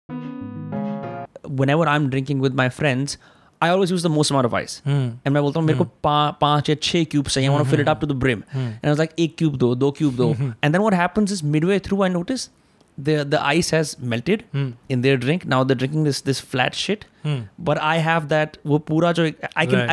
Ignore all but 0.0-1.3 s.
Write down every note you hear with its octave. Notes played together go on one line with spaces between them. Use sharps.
D#3 B3
C#4
G#2
D#3
C#3 G#3 C#4
D#3
A#2 F3 F4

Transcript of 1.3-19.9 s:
whenever I'm drinking with my friends I always use the most amount of ice Hmm. And मैं बोलता हूँ मेरे को पा- पांच या छह क्यूब चाहिए want fill it up to the brim and I was like एक क्यूब दो दो क्यूब दो and then what happens is midway through I notice the the ice has melted Hmm. in their drink now they're drinking this this flat shit Hmm. but i have that wo pura jo i can Right.